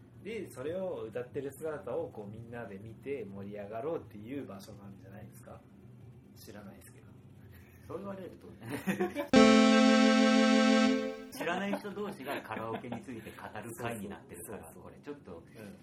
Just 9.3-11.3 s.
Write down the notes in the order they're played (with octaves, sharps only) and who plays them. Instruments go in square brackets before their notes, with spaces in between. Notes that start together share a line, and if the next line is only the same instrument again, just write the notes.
[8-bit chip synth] A3 C4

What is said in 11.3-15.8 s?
知らない人同士がカラオケについて語る会になってるからこれちょっとう